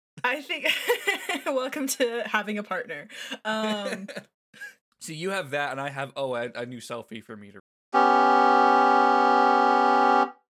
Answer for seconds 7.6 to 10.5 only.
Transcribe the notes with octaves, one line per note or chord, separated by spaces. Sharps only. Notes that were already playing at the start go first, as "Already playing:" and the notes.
B3 C#4 G4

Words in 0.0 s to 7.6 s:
I think welcome to having a partner. Um, See, you have that, and I have oh, a, a new selfie for me to